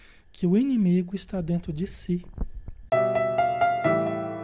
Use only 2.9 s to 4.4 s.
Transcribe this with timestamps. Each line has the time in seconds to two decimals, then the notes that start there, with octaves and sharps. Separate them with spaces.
2.92 B2 G3 E5
3.15 E5
3.38 F5
3.61 F5
3.84 A2 E3 G3 E5
4.06 E5